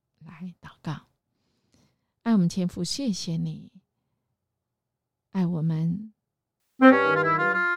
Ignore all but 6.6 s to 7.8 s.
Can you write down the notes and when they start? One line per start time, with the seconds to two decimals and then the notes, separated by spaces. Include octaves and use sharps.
6.82 C4
6.90 G2 C#4
7.06 D#3
7.14 F4
7.22 F#3 E4
7.38 G2 F4
7.54 F4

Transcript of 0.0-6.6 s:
来祷告。爱我们天父，谢谢你爱我们，